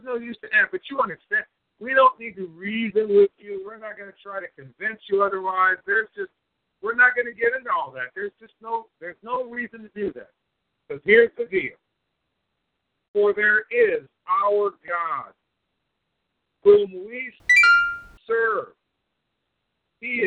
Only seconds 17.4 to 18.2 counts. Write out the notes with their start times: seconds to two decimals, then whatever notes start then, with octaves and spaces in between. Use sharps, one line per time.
17.49 B6
17.56 D7
17.63 F6